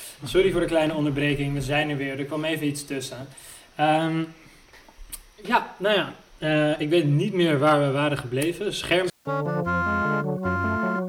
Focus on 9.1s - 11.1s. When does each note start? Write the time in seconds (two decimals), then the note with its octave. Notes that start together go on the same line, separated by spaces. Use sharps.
9.27 D3 C#4
9.46 F3 D4
9.66 F2 F4
9.86 G#3
10.05 D3
10.24 F#3
10.44 F#2 F4
10.64 A3
10.83 F#3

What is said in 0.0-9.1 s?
Sorry voor de kleine onderbreking, we zijn er weer. Er kwam even iets tussen. Ehm, ja, nou ja, eh, ik weet niet meer waar we waren gebleven. Schermtijd.